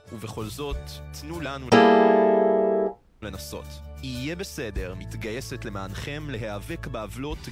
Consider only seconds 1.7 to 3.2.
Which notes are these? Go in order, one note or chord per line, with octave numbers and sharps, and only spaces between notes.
G3 A#3 E4 G#4 A4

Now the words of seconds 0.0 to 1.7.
ובכל זאת, תנו לנו